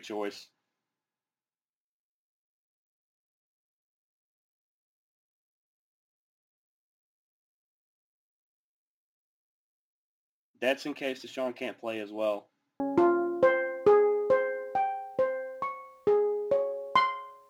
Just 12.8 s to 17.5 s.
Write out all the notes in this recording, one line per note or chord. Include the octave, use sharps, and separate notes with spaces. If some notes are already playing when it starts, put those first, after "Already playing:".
Already playing: C#4
F4
C5
G#4
C5
G5
C5
C#6
G#4
C#5
C6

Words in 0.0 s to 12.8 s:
choice. That's in case Deshaun can't play as well